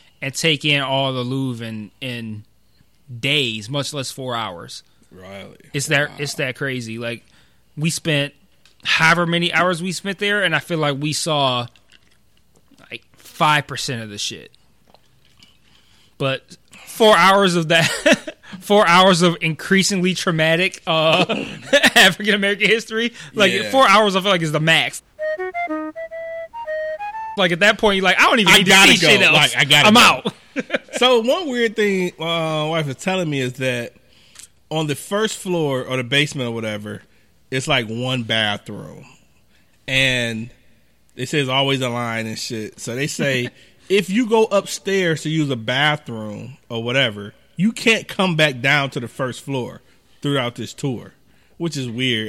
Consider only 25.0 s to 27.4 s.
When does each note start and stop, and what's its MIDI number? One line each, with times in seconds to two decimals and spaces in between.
25.19 25.34 75
25.38 25.49 66
25.54 25.66 77
25.69 25.89 63
25.95 26.05 76
26.11 26.45 76
26.53 26.66 82
26.66 26.95 75
26.99 27.12 80
27.13 27.33 81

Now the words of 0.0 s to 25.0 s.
and take in all the Louvre and in days, much less four hours. Riley, It's that it's that crazy. Like we spent however many hours we spent there, and I feel like we saw like five percent of the shit. But four hours of that, four hours of increasingly traumatic uh, African American history. Like Yeah. four hours, I feel like is the max.